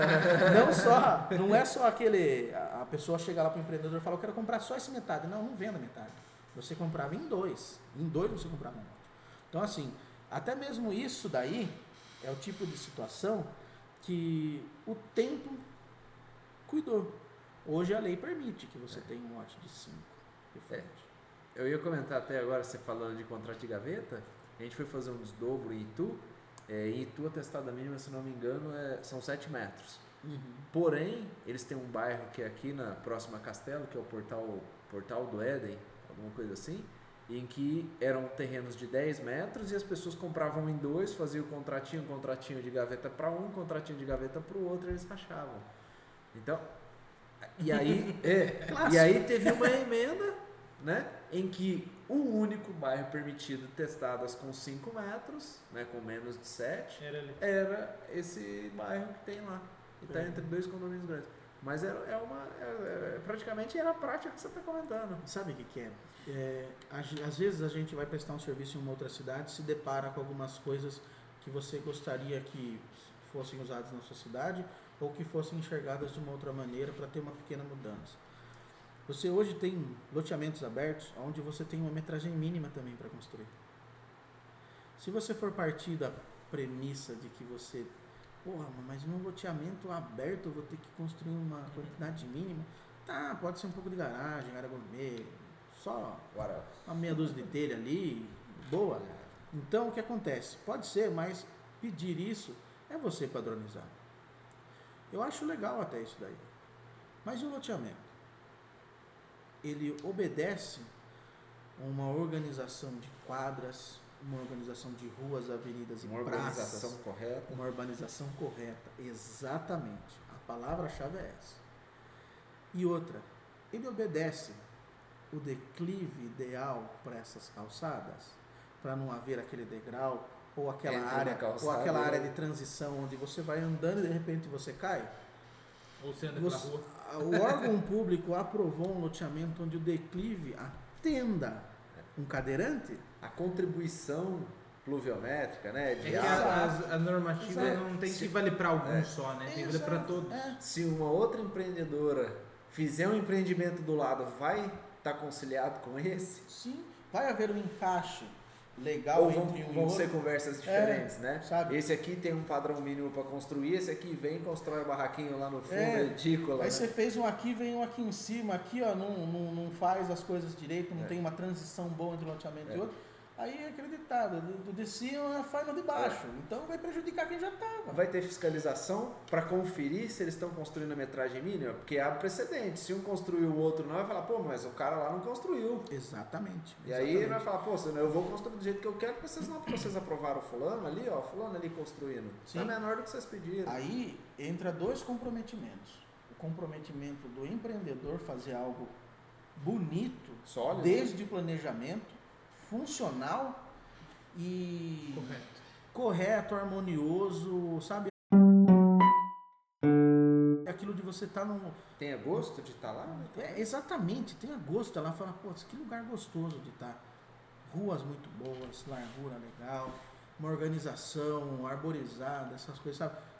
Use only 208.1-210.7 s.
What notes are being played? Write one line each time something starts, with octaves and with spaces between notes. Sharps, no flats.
G3
F#3
B5
D3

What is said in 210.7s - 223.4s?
Aquilo de você estar num. Tenha gosto de estar lá? né? É, exatamente, tenha gosto lá, fala, pô, que lugar gostoso de estar. Ruas muito boas, largura legal, uma organização arborizada, essas coisas, sabe?